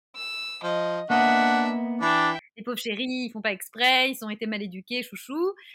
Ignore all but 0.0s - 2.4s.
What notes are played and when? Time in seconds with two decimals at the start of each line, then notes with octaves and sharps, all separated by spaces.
0.15 E6
0.63 F3 D#5
1.10 A#3 B3 D4 D#5 E5 F#5
2.02 E3 D4 E5 G5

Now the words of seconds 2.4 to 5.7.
les pauvres chéris, ils font pas exprès, ils ont été mal éduqués, chouchou.